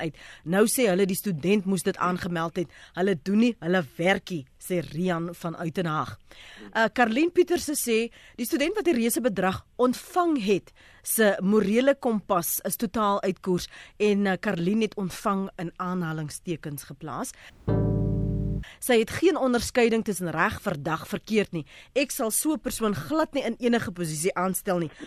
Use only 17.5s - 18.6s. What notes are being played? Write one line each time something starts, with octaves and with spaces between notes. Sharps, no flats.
A1 D3 G3